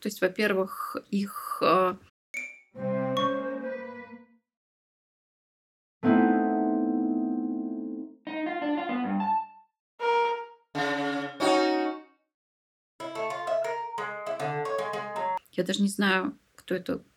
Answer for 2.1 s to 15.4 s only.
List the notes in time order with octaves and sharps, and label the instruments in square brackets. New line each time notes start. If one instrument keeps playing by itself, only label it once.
[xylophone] C#7 D7
[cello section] C3 G3 C4 [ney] C5
[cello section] G#3 A#3 C#4 [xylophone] C#6
[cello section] A#3 B4
[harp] A3 B3 C4 D#4 E4
[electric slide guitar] D#4
F4
D4
F4
B3
G2
A5
[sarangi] A#4
[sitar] C#3
C#4 D#4 F#4
[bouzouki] E4
A3
F4
E5
A#4
G#3
E4
D3
C#5
G#3
G#3
F#3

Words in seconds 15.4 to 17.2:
я даже не знаю, кто это,